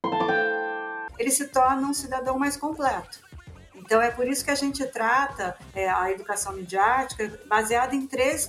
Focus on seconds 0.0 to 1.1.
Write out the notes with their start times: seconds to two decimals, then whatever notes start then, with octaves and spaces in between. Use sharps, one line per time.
0.04 C6
0.12 A5
0.20 D6
0.28 G5